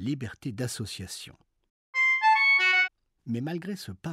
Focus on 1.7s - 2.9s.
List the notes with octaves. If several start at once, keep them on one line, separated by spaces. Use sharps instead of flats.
C6
A5
C#6
F#4
F#5